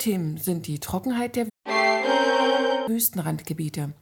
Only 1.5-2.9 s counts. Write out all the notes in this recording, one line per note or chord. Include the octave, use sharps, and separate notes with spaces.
A3 G4 C7
C4 C#4 A#4 G6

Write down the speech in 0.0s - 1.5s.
Themen sind die Trockenheit der